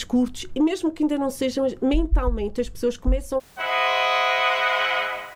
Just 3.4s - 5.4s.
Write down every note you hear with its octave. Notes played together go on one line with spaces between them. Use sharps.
G#3 E4 C5 D#5 F#5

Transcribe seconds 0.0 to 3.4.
curtos, e mesmo que ainda não sejam, mentalmente as pessoas começam